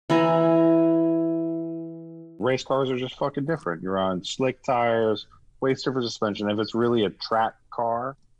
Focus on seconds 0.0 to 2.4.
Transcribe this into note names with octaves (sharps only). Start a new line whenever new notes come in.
E3 E4 G#5 A#5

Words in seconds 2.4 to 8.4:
Race cars are just fucking different. You're on slick tires, way different suspension. If it's really a track car,